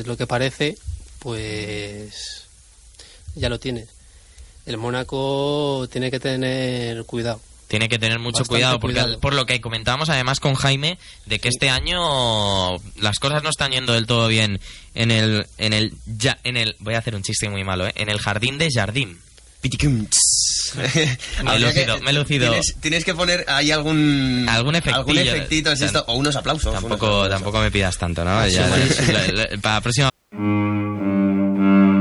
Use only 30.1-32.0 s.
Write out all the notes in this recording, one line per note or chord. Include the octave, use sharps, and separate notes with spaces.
G#2
G2
G2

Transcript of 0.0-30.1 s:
es lo que parece, pues ya lo tienes. El Mónaco tiene que tener cuidado. Tiene que tener mucho Bastante cuidado, porque cuidado. por lo que comentábamos además con Jaime, de que este año las cosas no están yendo del todo bien en el, en el, ya, en el, voy a hacer un chiste muy malo, ¿eh? en el jardín de Jardín. Me he Habría que- lucido, me he lucido. Tienes, tienes que poner ahí algún Algún algún efectito, es esto, o unos aplausos. Tampoco, unos aplausos. tampoco me pidas tanto, ¿no? Ya- sí, sí. lo- lo- para la próxima